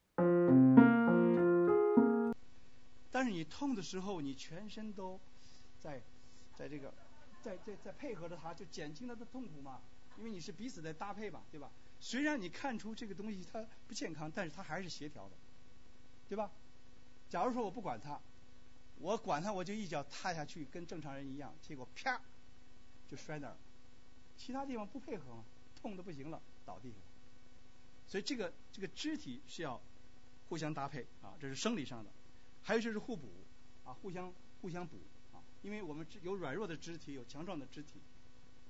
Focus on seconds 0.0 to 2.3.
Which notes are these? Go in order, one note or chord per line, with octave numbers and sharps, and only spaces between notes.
F3
C3
A#3
F3
F4
G#4
A#3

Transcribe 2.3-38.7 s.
但是你痛的时候，你全身都在在这个在在在配合着它，就减轻它的痛苦嘛。因为你是彼此在搭配嘛，对吧？虽然你看出这个东西它不健康，但是它还是协调的，对吧？假如说我不管它，我管他，我就一脚踏下去，跟正常人一样，结果啪就摔那儿了，其他地方不配合嘛，痛的不行了，倒地上。所以这个这个肢体是要互相搭配啊，这是生理上的。还有就是互补，啊，互相互相补，啊，因为我们有软弱的肢体，有强壮的肢体。